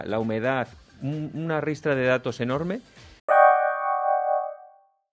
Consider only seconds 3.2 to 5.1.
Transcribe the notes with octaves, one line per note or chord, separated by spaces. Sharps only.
D5 D#5 F#5 G5 C#6